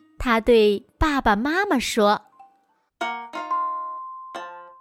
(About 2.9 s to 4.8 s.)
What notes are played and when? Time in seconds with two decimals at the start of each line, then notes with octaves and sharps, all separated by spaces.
3.01 A#3 A#4 F#5
3.33 D#4 F4 F5
3.51 C6
4.35 F3 A5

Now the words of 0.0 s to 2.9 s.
他对爸爸妈妈说